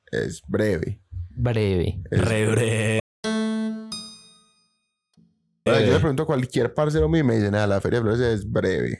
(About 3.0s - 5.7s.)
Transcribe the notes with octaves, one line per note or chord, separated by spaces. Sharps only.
A3
D#6